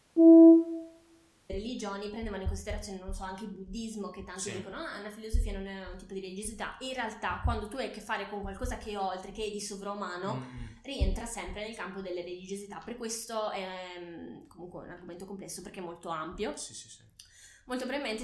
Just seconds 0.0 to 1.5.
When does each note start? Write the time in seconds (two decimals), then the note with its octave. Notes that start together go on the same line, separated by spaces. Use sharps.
0.18 E4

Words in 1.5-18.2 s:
religioni, prendevano in considerazione, non so, anche il buddismo, che tanti Sì. dicono, ah, una filosofia non è un tipo di religiosità. In realtà, quando tu hai a che fare con qualcosa che è oltre, che è di sovrumano, Mm, rientra sempre nel campo delle religiosità. Per questo è mm, comunque un argomento complesso perché è molto ampio. Sì, sì, sì. Molto brevemente